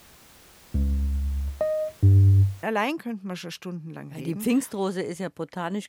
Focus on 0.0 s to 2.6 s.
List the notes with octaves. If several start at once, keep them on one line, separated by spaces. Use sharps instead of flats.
C#2
D#5
G2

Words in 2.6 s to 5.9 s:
allein könnte man schon stundenlang reden. Die Pfingstrose ist ja botanisch